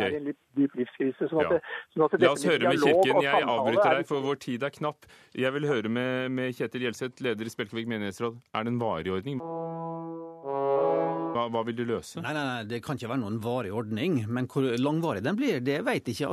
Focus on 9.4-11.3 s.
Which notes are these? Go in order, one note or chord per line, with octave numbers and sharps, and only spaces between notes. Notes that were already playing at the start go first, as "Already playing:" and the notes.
Already playing: E3
C#3
E3